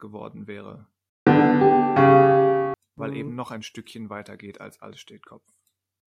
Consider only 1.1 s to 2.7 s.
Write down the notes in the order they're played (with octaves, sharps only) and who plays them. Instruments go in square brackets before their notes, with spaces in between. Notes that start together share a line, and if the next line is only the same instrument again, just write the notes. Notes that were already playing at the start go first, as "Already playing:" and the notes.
[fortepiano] D3 [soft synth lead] B3
[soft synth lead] G4
[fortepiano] C#3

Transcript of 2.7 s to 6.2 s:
weil mhm. eben noch ein Stückchen weiter geht als alles steht Kopf.